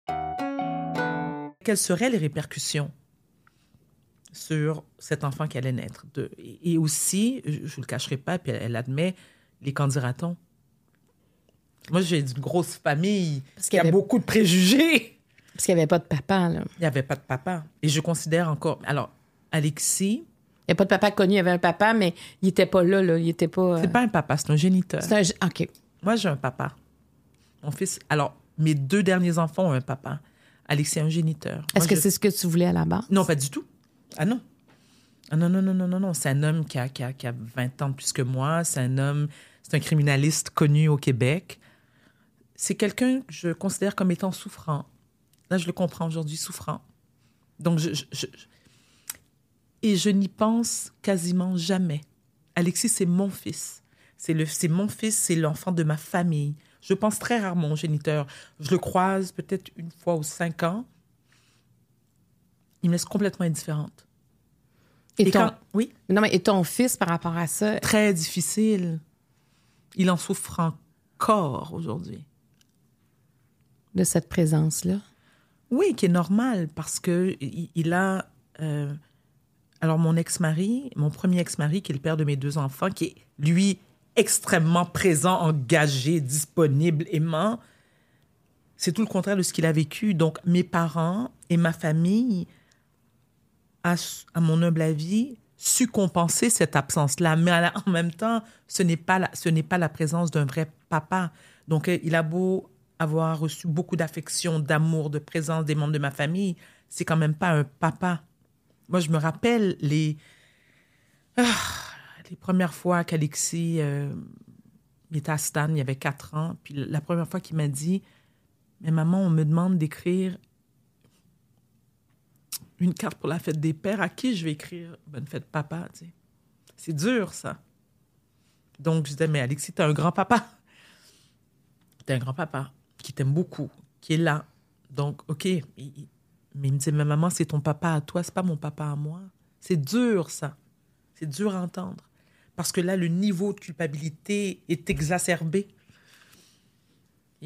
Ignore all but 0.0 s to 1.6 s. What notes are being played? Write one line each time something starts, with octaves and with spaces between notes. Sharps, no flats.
D#2 F#5
C#4
E2 G3 F#5
D3 B4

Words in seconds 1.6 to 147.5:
quelles seraient les répercussions sur cet enfant qui allait naître. Et aussi, je ne le cacherai pas, puis elle, elle admet, les candidatons. Moi, j'ai une grosse famille Parce qui qu'il y a avait- beaucoup de préjugés. Parce qu'il n'y avait pas de papa, là. Il n'y avait pas de papa. Et je considère encore. Alors, Alexis, Il n'y a pas de papa connu. Il y avait un papa, mais il n'était pas là, là. Il était pas... euh, c'est pas un papa, c'est un géniteur. c'est un... OK. Moi, j'ai un papa. Mon fils. Alors, mes deux derniers enfants ont un papa. Alexis est un géniteur. Est-ce que je- c'est ce que tu voulais à la base? Non, pas du tout. Ah non. Ah non, non, non, non, non, non. C'est un homme qui a, qui, a, qui a 20 ans de plus que moi. C'est un homme, c'est un criminaliste connu au Québec. C'est quelqu'un que je considère comme étant souffrant. Là, je le comprends aujourd'hui, souffrant. Donc, je, je- je- et je n'y pense quasiment jamais. Alexis, c'est mon fils. C'est le, c'est mon fils, c'est l'enfant de ma famille. Je pense très rarement au géniteur. Je le croise peut-être une fois ou cinq ans. Il me laisse complètement indifférente. Et, Et ton... quand- oui, Non, mais et ton fils, par rapport à ça, très difficile. Il en souffre encore aujourd'hui. De cette présence-là? Oui, qui est normal parce que il, a. euh, alors, mon ex-mari, mon premier ex-mari, qui est le père de mes deux enfants, qui est, lui, extrêmement présent, engagé, disponible, aimant, c'est tout le contraire de ce qu'il a vécu. Donc, mes parents et ma famille, à, mon humble avis, su compenser cette absence-là. Mais en même temps, ce n'est pas la, ce n'est pas la présence d'un vrai papa. Donc, euh, il a beau avoir reçu beaucoup d'affection, d'amour, de présence des membres de ma famille, c'est quand même pas un papa. Moi, je me rappelle les, ah, les premières fois qu'Alexis euh, était à Stan, il y avait quatre ans, puis la première fois qu'il m'a dit, mais maman, on me demande d'écrire une carte pour la fête des pères. À qui je vais écrire bonne fête papa. C'est dur, ça. Donc, je disais, mais Alexis, t'es un grand papa. T'es un grand papa qui t'aime beaucoup, qui est là. Donc, OK. Mais il me disait, mais maman, c'est ton papa à toi, c'est pas mon papa à moi. C'est dur, ça. C'est dur à entendre. Parce que là, le niveau de culpabilité est exacerbé. Il